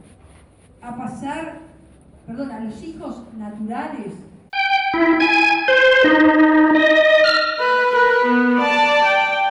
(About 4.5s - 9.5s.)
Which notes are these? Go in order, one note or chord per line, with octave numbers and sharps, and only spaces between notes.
G5
E4
G#5
C5
D#4
D#5
F6
B4
A#4 B4
B3
D5 A5
G5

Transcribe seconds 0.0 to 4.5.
a pasar, perdón, a los hijos naturales